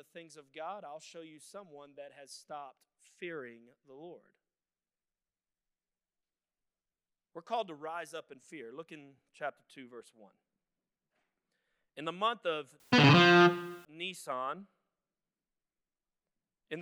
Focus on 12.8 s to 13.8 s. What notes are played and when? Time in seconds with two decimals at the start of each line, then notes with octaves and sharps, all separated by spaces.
12.93 B3
12.98 D3
13.04 C#3
13.09 D3
13.14 F3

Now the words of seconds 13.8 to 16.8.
Nisan, in